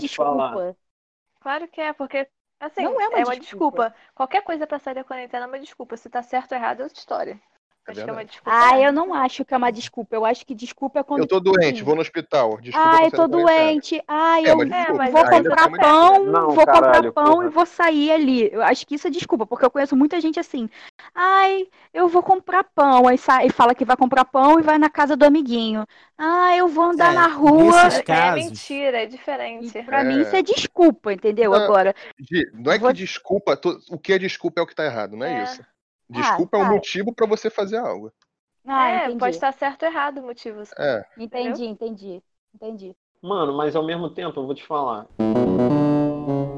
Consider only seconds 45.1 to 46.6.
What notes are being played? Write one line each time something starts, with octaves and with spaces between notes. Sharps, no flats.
A2
B2
F#2
B2
D3
C#3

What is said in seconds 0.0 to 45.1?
te falar. desculpa. Claro que é, porque, assim, Não é uma desculpa. desculpa. Qualquer coisa pra sair da quarentena é uma desculpa. Se tá certo ou errado é outra história. É Acho que é uma verdade. desculpa. Ah, é. eu não acho que é uma desculpa. Eu acho que desculpa é quando. Eu tô tipo doente, assim, vou no hospital. Desculpa Ah, pra eu tô doente. Ah, É, eu É, mas vou comprar uma pão, Não, vou caralho, comprar pão porra. e vou sair ali. Eu acho que isso é desculpa, porque eu conheço muita gente assim. Ai, eu vou comprar pão. Aí sai, e fala que vai comprar pão e vai na casa do amiguinho. Ah, eu vou andar É, na rua. é casos. mentira, é E diferente. pra É. mim isso é desculpa, entendeu? Não, Agora, Não é que Vou- desculpa, o que é desculpa é o que tá errado, não é, É. isso. Desculpa é um cara. motivo pra você fazer algo. ah, é, entendi. pode estar certo ou errado o motivo. É. Entendi, entendi. Entendi. Mano, mas ao mesmo tempo, eu vou te falar,